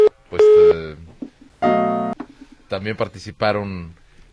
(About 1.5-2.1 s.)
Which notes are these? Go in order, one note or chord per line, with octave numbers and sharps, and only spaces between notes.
B2 F#3 A3 D#5 F5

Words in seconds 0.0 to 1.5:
pues eh,